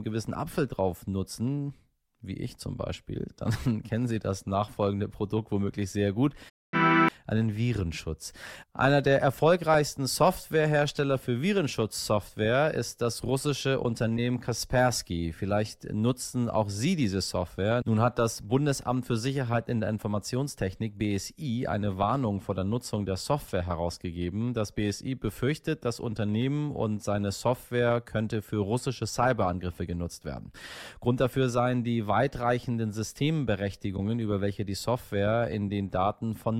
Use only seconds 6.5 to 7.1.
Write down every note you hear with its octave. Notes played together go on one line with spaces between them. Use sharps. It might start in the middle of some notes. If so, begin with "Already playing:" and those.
E3 G3 B3 E4